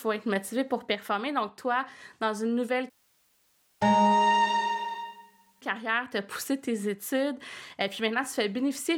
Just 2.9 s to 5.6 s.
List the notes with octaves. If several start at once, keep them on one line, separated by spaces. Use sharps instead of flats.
G#3 A#5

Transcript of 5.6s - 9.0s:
carrière, tu as poussé tes études. Et puis maintenant, tu fais bénéficier